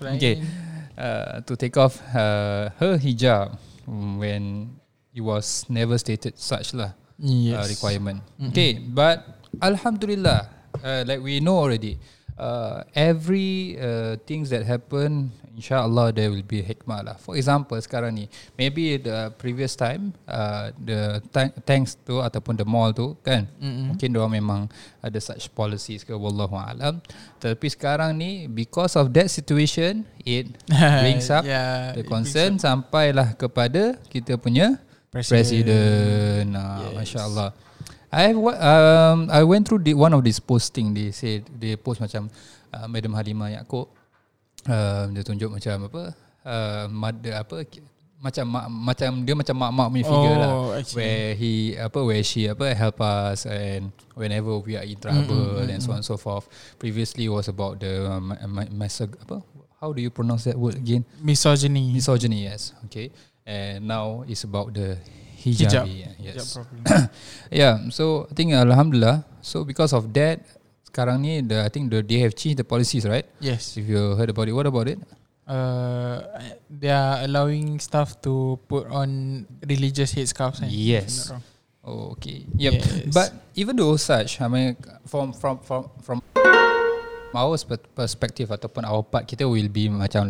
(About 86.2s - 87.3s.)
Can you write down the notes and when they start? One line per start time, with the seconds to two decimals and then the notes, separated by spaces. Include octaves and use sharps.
86.36 C5
86.44 F#4
86.53 A#4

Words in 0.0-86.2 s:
lain. Okay. Uh, to take off uh, her hijab when it was never stated such lah Yes. uh, requirement. Okay, but Alhamdulillah, uh, like we know already, uh, every uh, things that happen, insyaAllah there will be hikmah lah. For example, sekarang ni, maybe the previous time, uh, the th- thanks to ataupun the mall tu kan, Mm-mm. mungkin dia memang ada such policies ke wallahu alam. Tapi sekarang ni because of that situation, it brings up Yeah, the concern sampailah kepada kita punya President. president. Ah, Yes. Masya Allah. I um I went through the, one of these posting. They said they post macam uh, Madam Halimah Yaakob. Um, dia tunjuk macam apa? Uh, mother apa? Macam mak, macam dia macam mak-mak punya figure Oh, lah. actually. Where he apa where she apa help us and whenever we are in trouble and so on and so forth. Previously was about the um, ma- masag apa? How do you pronounce that word again? misogyny. Misogyny, yes. Okay. And now it's about the Hijab. hijabi. Hijab Yes. problem. yeah. So I think Alhamdulillah. So because of that, sekarang ni the I think the they have changed the policies, right? yes. If you heard about it, what about it? Uh, they are allowing staff to put on religious head scarves. kan? Yes. Oh, okay. Yep. Yes. But even though such, I mean, from from from from